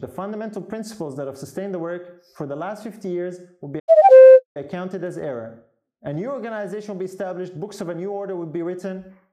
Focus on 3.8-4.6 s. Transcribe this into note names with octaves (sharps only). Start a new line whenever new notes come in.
E5
D#5
G5
C5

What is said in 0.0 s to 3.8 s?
The fundamental principles that have sustained the work for the last 50 years would be